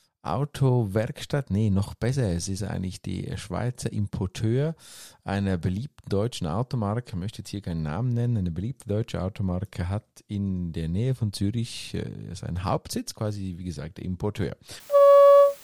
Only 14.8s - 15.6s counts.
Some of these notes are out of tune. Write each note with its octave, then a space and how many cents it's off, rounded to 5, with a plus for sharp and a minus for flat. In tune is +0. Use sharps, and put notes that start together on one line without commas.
C#5 +30